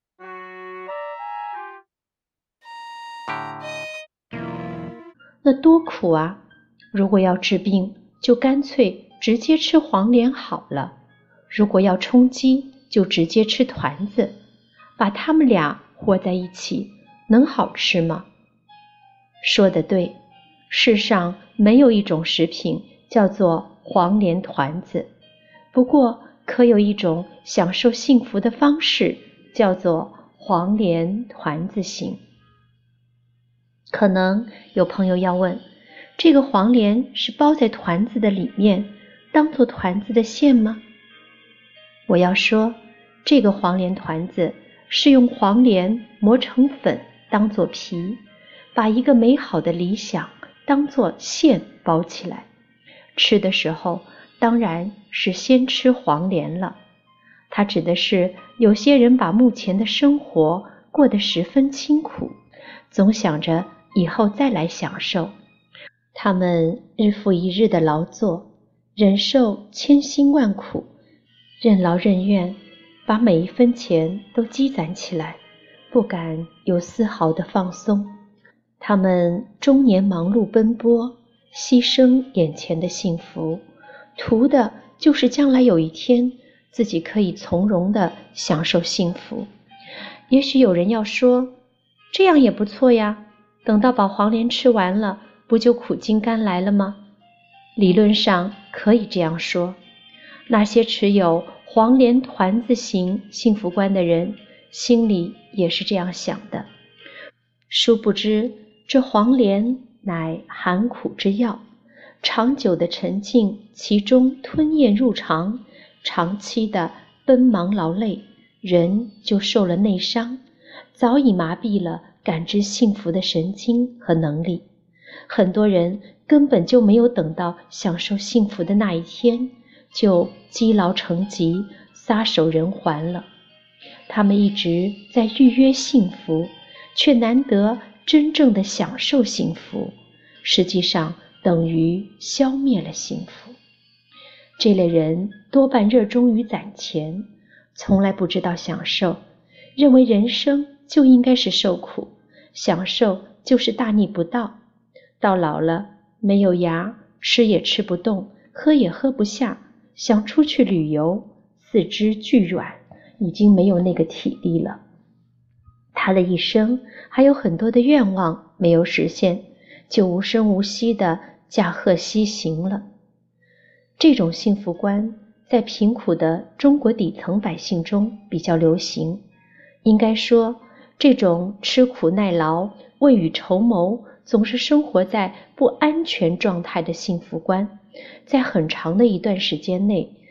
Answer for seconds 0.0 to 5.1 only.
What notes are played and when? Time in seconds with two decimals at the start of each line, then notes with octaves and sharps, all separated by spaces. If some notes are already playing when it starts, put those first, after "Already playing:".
0.21 F#3 F#4
0.87 D5 E5 A#5
1.19 G#5
1.54 F4 G4
2.64 A#5
3.28 A2 D3 G4
3.61 D#5 D#6
4.33 B1 E2 A#3 E4 F4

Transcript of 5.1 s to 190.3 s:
那多苦啊！如果要治病，就干脆直接吃黄连好了；如果要充饥，就直接吃团子。把它们俩和在一起，能好吃吗？说的对，世上没有一种食品叫做黄连团子。不过，可有一种享受幸福的方式，叫做黄连团子型。可能有朋友要问。这个黄连是包在团子的里面，当做团子的馅吗？我要说，这个黄连团子是用黄连磨成粉当做皮，把一个美好的理想当做馅包起来。吃的时候当然是先吃黄连了。它指的是有些人把目前的生活过得十分清苦，总想着以后再来享受。他们日复一日的劳作，忍受千辛万苦，任劳任怨，把每一分钱都积攒起来，不敢有丝毫的放松。他们终年忙碌奔波，牺牲眼前的幸福，图的就是将来有一天自己可以从容的享受幸福。也许有人要说，这样也不错呀，等到把黄连吃完了。不就苦尽甘来了吗？理论上可以这样说。那些持有黄连团子型幸福观的人，心里也是这样想的。殊不知，这黄连乃寒苦之药，长久的沉浸其中，吞咽入肠，长期的奔忙劳累，人就受了内伤，早已麻痹了感知幸福的神经和能力。很多人根本就没有等到享受幸福的那一天，就积劳成疾、撒手人寰了。他们一直在预约幸福，却难得真正的享受幸福，实际上等于消灭了幸福。这类人多半热衷于攒钱，从来不知道享受，认为人生就应该是受苦，享受就是大逆不道。到老了，没有牙，吃也吃不动，喝也喝不下，想出去旅游，四肢俱软，已经没有那个体力了。他的一生还有很多的愿望没有实现，就无声无息的驾鹤西行了。这种幸福观在贫苦的中国底层百姓中比较流行。应该说，这种吃苦耐劳、未雨绸缪。总是生活在不安全状态的幸福观，在很长的一段时间内，